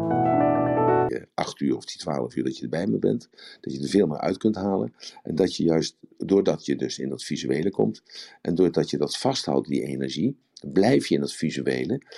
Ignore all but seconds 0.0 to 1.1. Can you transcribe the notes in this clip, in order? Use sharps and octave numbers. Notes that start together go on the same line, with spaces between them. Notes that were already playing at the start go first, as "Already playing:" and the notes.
Already playing: A2 E3
B2 F#5
E5
D4
D5
B2 D5
D5
B2 A4
F#4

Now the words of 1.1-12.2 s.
uh, acht uur of die twaalf uur dat je erbij me bent. Dat je er veel meer uit kunt halen. En dat je juist, doordat je dus in dat visuele komt. En doordat je dat vasthoudt, die energie. Blijf je in dat visuele.